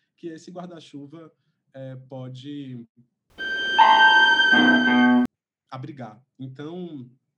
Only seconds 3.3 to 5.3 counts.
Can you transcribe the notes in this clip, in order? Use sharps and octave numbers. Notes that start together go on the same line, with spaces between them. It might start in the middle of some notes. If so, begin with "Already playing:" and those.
G6
A5 A#5 C6
B2 D#3
B2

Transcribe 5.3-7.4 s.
abrigar. Então,